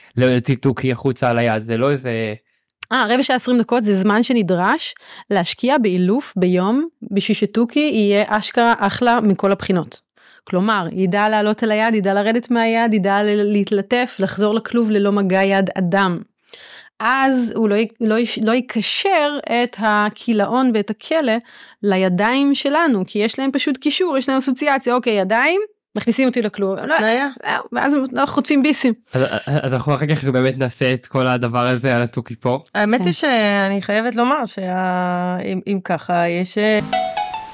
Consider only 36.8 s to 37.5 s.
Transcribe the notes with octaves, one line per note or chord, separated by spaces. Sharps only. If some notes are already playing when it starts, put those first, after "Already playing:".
Already playing: D#3 G#3 C4
E5 F#5
F#5 G#5
A5